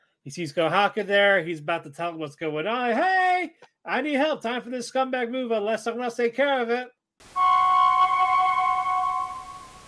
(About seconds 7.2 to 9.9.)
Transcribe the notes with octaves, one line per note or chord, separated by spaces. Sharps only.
F#5 C6 C#6